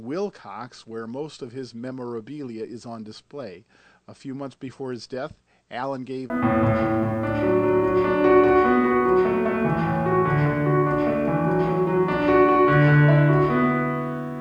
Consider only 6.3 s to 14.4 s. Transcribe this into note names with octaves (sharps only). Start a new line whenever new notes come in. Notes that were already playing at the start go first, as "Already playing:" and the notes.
Already playing: B3 E4
A2
A2
A2
A2
D4
F#3
F#3
F#3
D4
F#4
F#4
B3
F#4
F#3
A3
A3
E3
A2
F#4
D3
D3
F#4
D4
A3
E3
F#3
F#3
F#3
D4
F#4
F#4
D3
D3
E4
F#4
B3